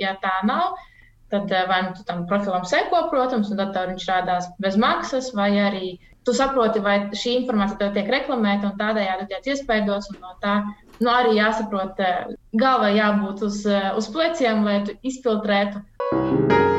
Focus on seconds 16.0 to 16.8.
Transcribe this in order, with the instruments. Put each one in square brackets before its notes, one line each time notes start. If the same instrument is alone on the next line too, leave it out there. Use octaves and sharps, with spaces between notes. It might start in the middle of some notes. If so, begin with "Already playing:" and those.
Already playing: [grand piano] B4 C#5
[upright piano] C2
C3 D#3 G#3
[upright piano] F#2 [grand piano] G#4 A#4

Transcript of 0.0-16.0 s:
Ja tā nav, tad uh, vai nu tu tam profilam seko, protams, un tad viņš rādās bez maksas, vai arī tu saproti, vai šī informācija tev tiek reklamēta, un tādējādi tiek iespaidots. No tā nu, arī jāsaprot, uh, galvā jābūt uz, uz pleciem, lai tu izfiltrētu